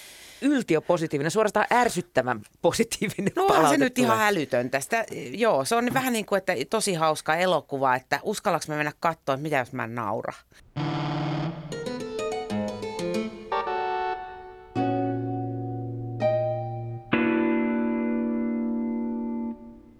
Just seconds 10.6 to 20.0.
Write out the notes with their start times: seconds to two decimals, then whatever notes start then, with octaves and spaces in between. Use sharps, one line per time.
10.77 D3 E3
11.72 A#4
11.86 B3
12.00 A4
12.19 D#5
12.32 F#5
12.50 G#2
12.68 B4
12.82 A4
12.99 F3
13.14 A3
13.52 G4 A#4 C#5 D5 A5
13.67 F#4 A4
14.76 A#2 B3 C#4 F#4
16.20 D#5 G5
17.13 A#3 D4 E4 F#4 B4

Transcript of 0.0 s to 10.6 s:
yltiöpositiivinen, suorastaan ärsyttävän positiivinen No onhan se nyt ihan älytön tästä. Joo, se on vähän niin kuin, että tosi hauska elokuva, että uskallaks mä mennä katsoa, että mitä jos mä en naura.